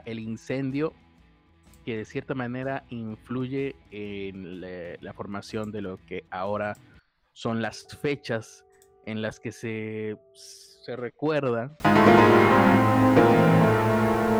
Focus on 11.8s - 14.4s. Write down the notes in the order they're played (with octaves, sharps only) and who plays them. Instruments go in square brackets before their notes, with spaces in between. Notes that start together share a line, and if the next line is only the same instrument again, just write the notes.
[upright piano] G#2 G#3 [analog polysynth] F4
[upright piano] A2 A3
[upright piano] A#2 A#3 [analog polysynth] F4
[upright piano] G#2 G#3
[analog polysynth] G3
C4
A2
C4
[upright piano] A#2 A#3 [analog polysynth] E3
[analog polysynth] A2
A3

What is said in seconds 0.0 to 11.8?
el incendio que de cierta manera influye en la, formación de lo que ahora son las fechas en las que se, se recuerda